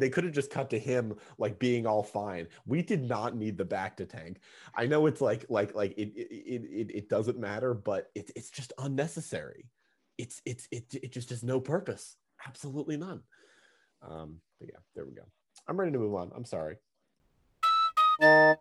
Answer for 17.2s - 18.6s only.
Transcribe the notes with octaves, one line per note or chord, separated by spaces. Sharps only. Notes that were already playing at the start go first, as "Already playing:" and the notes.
E6
D#6
D#3 D#4 A6